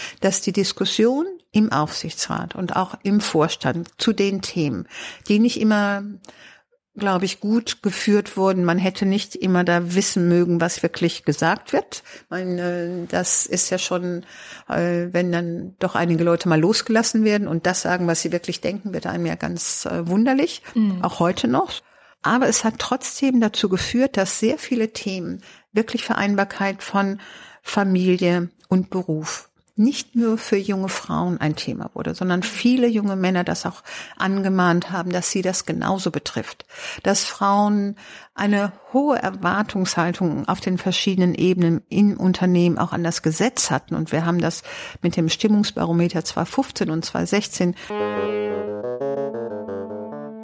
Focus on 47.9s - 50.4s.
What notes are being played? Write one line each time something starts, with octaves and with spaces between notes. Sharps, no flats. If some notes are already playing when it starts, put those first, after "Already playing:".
Already playing: G#3
G#2
G2
A2
G#2
G2
G#2
B2
C#3 A3
C#3
A#2
G#2
G2
G#2
D3